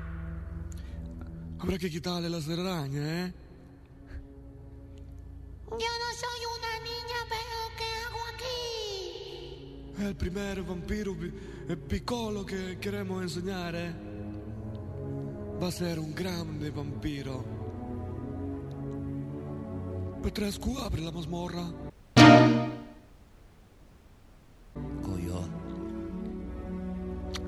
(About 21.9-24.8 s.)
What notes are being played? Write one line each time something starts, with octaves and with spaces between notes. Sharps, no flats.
B2 A#3 D4 D#4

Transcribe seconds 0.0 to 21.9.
Habrá que quitarle las telarañas, ¿eh? Yo no soy una niña, pero ¿qué hago aquí? È il primer vampiro pi- eh, piccolo che queremos enseñare. Va a ser un grande vampiro. Petrescu, apre la mazmorra.